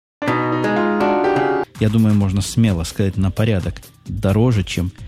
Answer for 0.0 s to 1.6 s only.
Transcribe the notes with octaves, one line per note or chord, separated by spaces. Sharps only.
D4
B2 D#4
D#4
G#3
F4
D4 F#4
G4
C#3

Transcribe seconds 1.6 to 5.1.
я думаю, можно смело сказать, на порядок дороже, чем